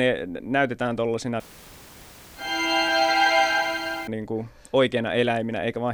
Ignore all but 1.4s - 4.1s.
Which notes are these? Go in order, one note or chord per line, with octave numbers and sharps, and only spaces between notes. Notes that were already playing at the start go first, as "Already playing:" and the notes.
E4 G5 G#5 F6 G6 C7